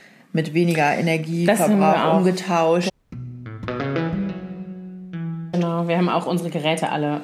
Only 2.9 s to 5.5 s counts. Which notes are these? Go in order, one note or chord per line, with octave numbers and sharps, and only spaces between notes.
B2
A2
A2
B2
C#3
E3
G3
F#3
E3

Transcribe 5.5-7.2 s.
Genau, wir haben auch unsere Geräte alle.